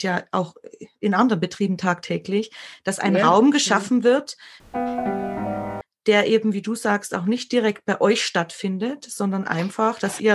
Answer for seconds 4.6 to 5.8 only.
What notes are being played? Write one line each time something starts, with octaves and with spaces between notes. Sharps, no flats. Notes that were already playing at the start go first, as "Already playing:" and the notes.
B3 F5 G5
E5 F#5
G3
D#5 F5
G#2 D#5
D5 E5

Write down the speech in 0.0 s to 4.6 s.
ja auch in anderen Betrieben tagtäglich, dass ein ja. Raum geschaffen wird,